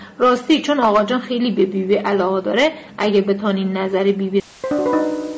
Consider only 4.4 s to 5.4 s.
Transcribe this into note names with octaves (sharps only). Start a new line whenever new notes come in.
C5
D4
F#4
B4
D#4